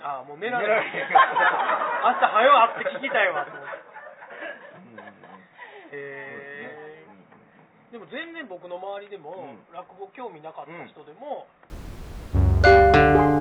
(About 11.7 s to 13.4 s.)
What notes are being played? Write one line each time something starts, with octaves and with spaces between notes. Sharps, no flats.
C#2 F#2
G4 D5 F5 F#6
D3
G#4 C6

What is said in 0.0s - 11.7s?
ああもう寝られ明日早う会って聞きたいわと思えでも全然僕の周りでも、うん。落語興味なかった人でも、